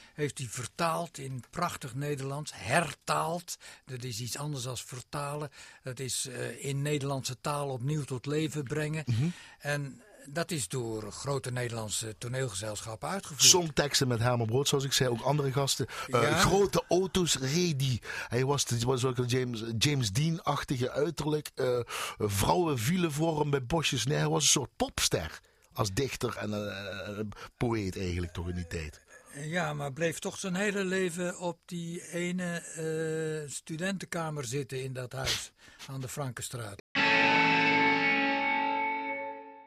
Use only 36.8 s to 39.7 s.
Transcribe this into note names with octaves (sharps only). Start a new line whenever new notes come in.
C#4 A4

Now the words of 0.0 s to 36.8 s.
heeft hij vertaald in prachtig Nederlands. Hertaald. Dat is iets anders dan vertalen. Dat is in Nederlandse taal opnieuw tot leven brengen. Mm -hmm. En dat is door grote Nederlandse toneelgezelschappen uitgevoerd. Songteksten met Herman Brood, zoals ik zei, ook andere gasten. Uh, ja. Grote auto's reed hij. was, was ook een James, James Dean-achtige uiterlijk. Uh, vrouwen vielen voor hem bij bosjes. Nee, hij was een soort popster. Als dichter en uh, poëet eigenlijk toch in die tijd. Ja, maar bleef toch zijn hele leven op die ene uh, studentenkamer zitten in dat huis aan de Frankenstraat.